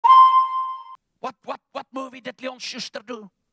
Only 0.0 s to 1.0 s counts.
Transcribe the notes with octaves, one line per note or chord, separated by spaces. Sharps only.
A#5
C6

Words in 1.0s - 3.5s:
What, what, what movie did Leon Schuster do?